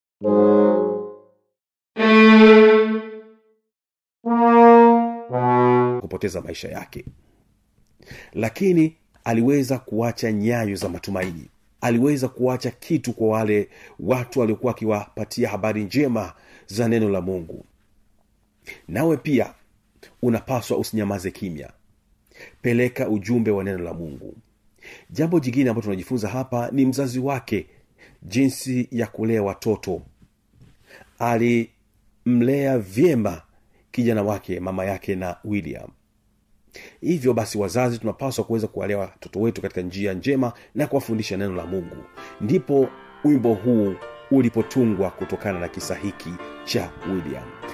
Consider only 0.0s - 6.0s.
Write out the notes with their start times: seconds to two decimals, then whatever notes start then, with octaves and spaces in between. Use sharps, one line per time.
0.24 G#2 F#3 G#4 C5
1.99 A3
4.27 A#3
5.32 B2